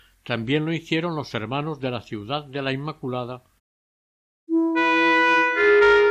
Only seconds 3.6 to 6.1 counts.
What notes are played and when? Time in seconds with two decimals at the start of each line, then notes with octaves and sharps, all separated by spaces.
4.50 E4
4.76 B4
5.56 F4 G#4
5.81 A#4